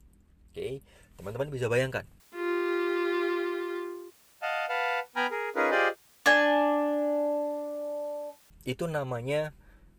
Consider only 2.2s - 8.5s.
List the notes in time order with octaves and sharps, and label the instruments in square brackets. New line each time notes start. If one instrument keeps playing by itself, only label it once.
[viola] F4 G4
[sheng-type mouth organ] D#5 F5 F#5 A5
B4 F5 F#5 A5
B3 G5 G#5 A#5 B5 F6
G#4 A#4
C#4 D#4 F4 G#4 A#4 B4
F4 G4 G#4 C5 D5 D#5
[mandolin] D4 G#5